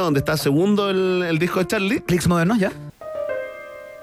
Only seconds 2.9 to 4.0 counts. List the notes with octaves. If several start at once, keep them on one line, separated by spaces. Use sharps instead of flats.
D#5
D5
C5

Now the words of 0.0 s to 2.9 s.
donde está segundo el, el disco de Charlie. Clicks modernos, ya.